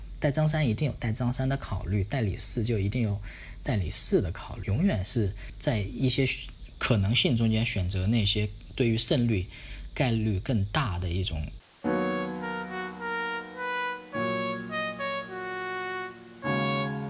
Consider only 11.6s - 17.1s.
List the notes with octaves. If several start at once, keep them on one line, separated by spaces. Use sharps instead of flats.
D#2 D#3 F#3 B3 C#5
A#4
F#4
A#4
B4
A#1 A#2 F#3 C#5
D#5
C#5
F#4
D#2 C#3 G#3 C#4 F#4 C#5